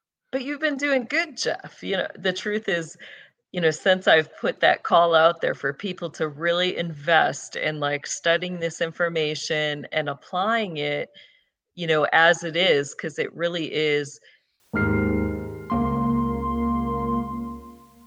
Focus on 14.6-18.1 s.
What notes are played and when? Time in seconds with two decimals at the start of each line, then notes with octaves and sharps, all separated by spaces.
14.73 D#2 G#2 F6 C7
15.70 C#2 A#3 C6